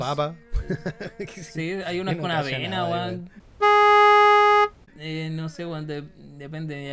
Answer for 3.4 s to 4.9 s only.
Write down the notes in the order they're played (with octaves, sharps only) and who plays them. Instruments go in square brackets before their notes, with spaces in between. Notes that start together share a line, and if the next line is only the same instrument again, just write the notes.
[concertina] G#4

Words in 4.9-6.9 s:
Eh, no sé, weón. de- depende.